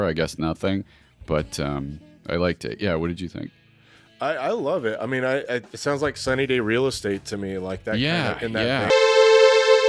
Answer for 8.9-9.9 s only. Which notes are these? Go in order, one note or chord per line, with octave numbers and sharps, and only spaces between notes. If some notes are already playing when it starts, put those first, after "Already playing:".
Already playing: A4 C5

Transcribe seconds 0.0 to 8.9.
I guess nothing, but um, I liked it. Yeah. What did you think? I, I love it. I mean, I, I it sounds like Sunny Day Real Estate to me, like that. Yeah, kinda, in that yeah.